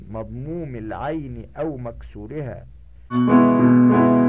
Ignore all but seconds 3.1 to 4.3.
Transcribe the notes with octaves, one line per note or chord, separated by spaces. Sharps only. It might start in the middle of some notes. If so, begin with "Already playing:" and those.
Already playing: B2 C#6 F#6
G#3 B3 E4
B2
G#3 B3 E4